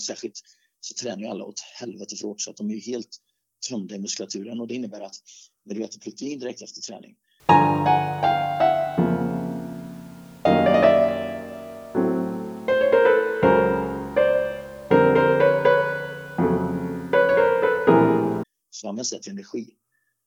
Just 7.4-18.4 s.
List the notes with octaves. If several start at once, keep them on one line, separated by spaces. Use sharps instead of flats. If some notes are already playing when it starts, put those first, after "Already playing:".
G2 D3 F3 G#5 A#5
F#5 G#5
F5 G5
E5 F#5
F2 C#3 F3 A#3
F#2 D#3 G3 A#3 D#5 F5
D5
D#5
D5 E5
A2 F#3 A3 C4
C5
C#5
A#4 C5
A4 B4
C#2 C#3 F#3 A#4 C5
C5 D5
F2 D3 G3 C4 A#4 C5
A#4 C5
B4 C#5
B4 C#5
F2 C#3 F#3 A3
B4 C#5
C#5
A#4 C5
A4 B4
A#1 A2 E3 G3 C4 G#4 A#4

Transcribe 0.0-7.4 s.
Särskilt så tränar ju alla åt helvete för hårt så att de är helt tömda i muskulaturen och det innebär att när du äter protein direkt efter träning